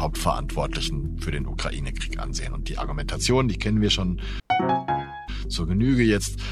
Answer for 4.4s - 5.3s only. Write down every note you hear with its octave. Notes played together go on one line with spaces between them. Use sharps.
F#5
C3 F#3
G#5
C#2 G#5